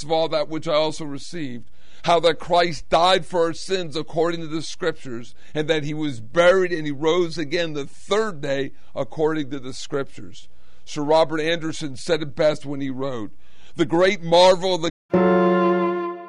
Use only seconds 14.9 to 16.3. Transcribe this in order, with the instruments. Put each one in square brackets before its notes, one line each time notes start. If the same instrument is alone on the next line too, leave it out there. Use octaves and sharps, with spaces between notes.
[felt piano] F#3 A4 [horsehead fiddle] F4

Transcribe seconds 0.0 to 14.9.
of all that which I also received, how that Christ died for our sins according to the Scriptures, and that he was buried and he rose again the third day according to the Scriptures. Sir Robert Anderson said it best when he wrote, the great marvel of the